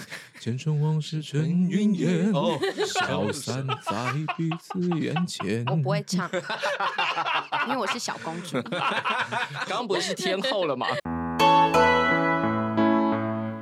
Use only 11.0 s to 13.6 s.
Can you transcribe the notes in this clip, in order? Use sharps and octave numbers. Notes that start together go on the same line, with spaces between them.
E2
E3 C#4 A4 C#5
E2 B4 E5
E3 C#4
A2
A3 C#4 E4
A2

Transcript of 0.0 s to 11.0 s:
前尘往事成云烟，消散在彼此眼前。我不会唱，因为我是小公主。刚刚不是天后了吗？